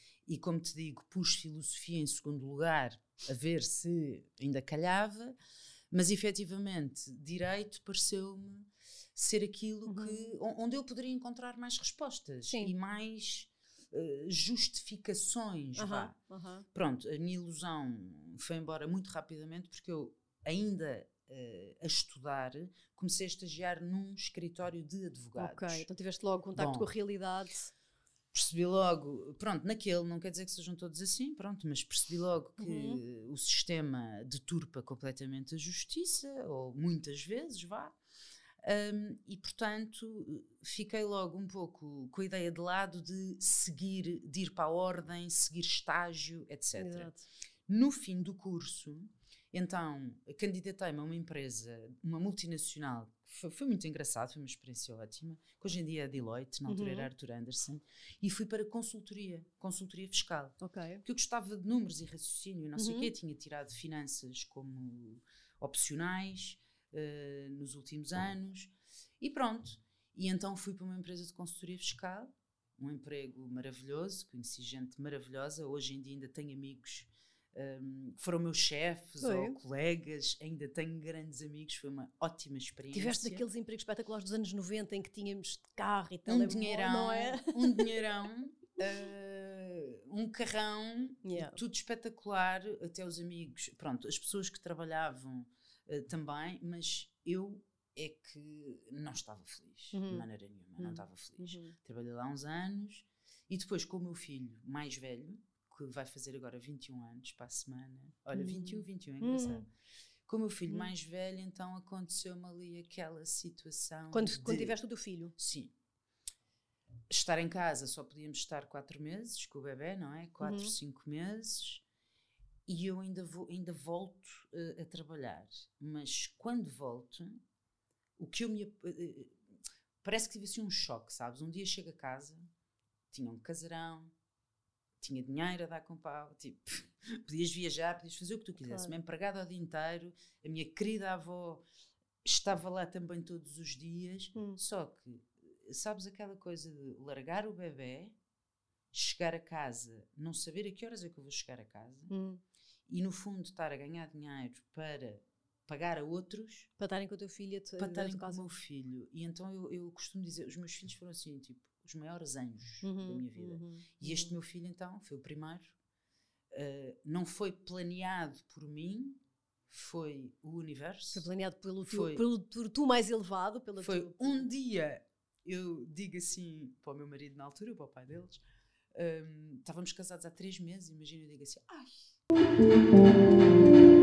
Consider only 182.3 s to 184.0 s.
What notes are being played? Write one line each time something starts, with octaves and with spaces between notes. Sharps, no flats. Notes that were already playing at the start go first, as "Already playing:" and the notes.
Already playing: E4
E4
A3
A3
G3
G3
F4
F3
D4
F4